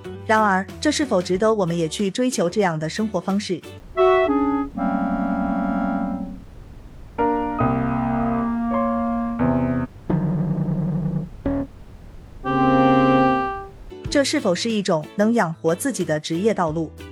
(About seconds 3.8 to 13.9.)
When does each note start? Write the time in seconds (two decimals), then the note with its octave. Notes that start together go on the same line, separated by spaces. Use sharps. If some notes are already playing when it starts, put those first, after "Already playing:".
3.97 F#4 E5
4.27 C#4 D4 G#4
4.74 F#3 G3 A3 A#3 C4 C#4
7.18 A#3 D4 A#4
7.59 C2 A#3 D#6
8.71 C#5 C6
9.39 E2 C3
10.09 D3 D#3 F3 F#3
11.45 D#1 C#4
12.46 C#3 A#3 C4 G4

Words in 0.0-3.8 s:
然而这是否值得我们也去追求这样的生活方式？